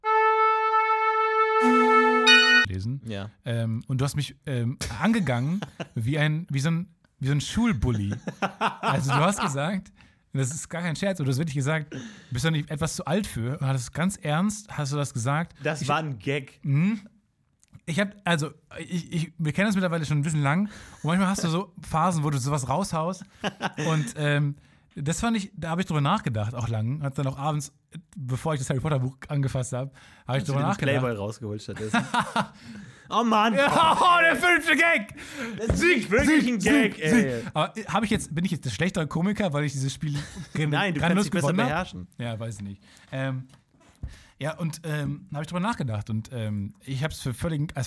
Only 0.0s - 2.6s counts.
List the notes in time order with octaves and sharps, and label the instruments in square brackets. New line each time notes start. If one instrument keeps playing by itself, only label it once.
[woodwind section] A4
[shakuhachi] B3
[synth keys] D#6 F#6 A#6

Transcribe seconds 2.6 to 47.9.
lesen. Ja. Ähm, und du hast mich ähm, angegangen wie ein, wie so ein, wie so ein Schulbully. Also du hast gesagt, und das ist gar kein Scherz, oder du hast wirklich gesagt, du bist doch nicht etwas zu alt für. Und hattest ganz ernst, hast du das gesagt. Das ich, war ein Gag. ich habe, also, ich, ich, wir kennen das mittlerweile schon ein bisschen lang. Und manchmal hast du so Phasen, wo du sowas raushaust. und ähm, Das fand ich, da habe ich drüber nachgedacht, auch lang. Hat dann auch abends, bevor ich das Harry Potter Buch angefasst habe, habe ich drüber den nachgedacht. Playboy rausgeholt stattdessen. oh Mann! Oh, der fünfte Gag! Das ist wirklich ein Gag, ey. Aber äh, habe ich jetzt, bin ich jetzt der schlechtere Komiker, weil ich dieses Spiel Nein, du kannst dich besser hab? beherrschen. Ja, weiß ich nicht. Ähm, ja, und ähm, habe ich drüber nachgedacht und ähm, ich habe es für völligen, als